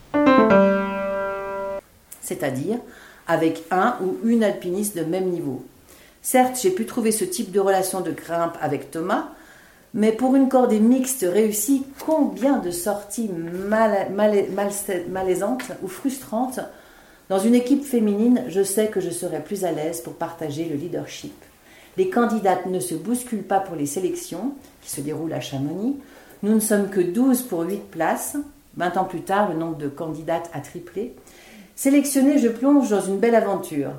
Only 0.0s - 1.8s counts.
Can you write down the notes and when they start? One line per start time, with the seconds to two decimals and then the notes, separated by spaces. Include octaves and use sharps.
0.14 D4
0.26 C4
0.38 A3
0.50 G3